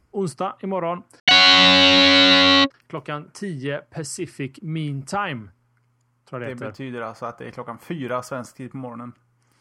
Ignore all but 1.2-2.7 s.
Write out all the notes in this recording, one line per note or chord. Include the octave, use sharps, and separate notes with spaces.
C#4 F#5